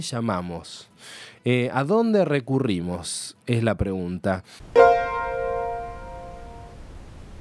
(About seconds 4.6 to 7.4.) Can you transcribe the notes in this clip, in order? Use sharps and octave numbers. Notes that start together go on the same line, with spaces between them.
A#4 C5 F5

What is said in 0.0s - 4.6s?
llamamos? Eh, ¿A dónde recurrimos? Es la pregunta.